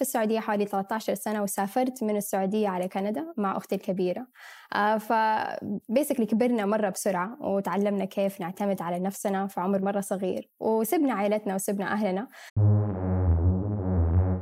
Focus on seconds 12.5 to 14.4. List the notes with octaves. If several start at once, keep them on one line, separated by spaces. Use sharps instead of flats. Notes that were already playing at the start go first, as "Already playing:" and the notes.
G#2
F#2
E2
F#2
G#2
F#2
E2
F#2